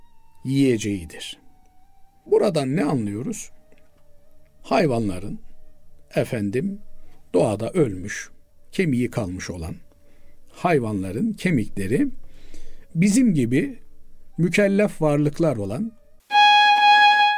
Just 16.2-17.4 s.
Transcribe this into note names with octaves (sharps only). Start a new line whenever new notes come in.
G#5
G#5